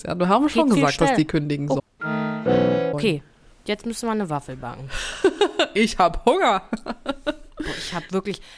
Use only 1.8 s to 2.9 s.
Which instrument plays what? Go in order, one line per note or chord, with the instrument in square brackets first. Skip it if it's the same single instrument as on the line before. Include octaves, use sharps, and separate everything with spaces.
[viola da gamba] D#3 A3 [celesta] F6
[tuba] B1 [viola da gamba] E3 C#4 [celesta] B4 C5 F#5